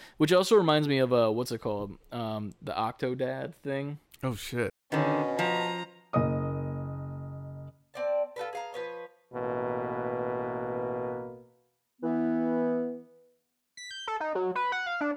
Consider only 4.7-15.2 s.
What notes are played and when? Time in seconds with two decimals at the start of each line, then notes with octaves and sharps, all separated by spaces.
4.92 B2 D3 D#3 C#4
5.39 F3 A#5
6.13 F#1 A#3 D#5 D#6
7.94 C4 D5 A5
8.36 F4 F#4 A4 B4
8.53 G#4 F5 A#5
8.73 F3 B4 C#5 D#5
9.33 A1 B2 A#3 B4
12.02 E3 B3
13.77 B6
13.91 G6
14.08 A4
14.20 D#4
14.35 F#3
14.55 B4
14.72 F#5
14.86 F5
15.01 D4